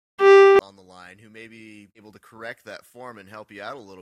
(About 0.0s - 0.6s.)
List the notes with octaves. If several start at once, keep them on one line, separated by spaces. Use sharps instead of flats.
G4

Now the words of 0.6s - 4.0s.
on the line who may be able to correct that form and help you out a little